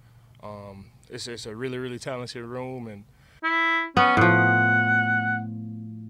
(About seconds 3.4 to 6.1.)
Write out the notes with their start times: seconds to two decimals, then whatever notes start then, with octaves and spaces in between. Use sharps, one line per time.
3.43 E4
3.97 B3 C#4
4.17 A2 F3 F#5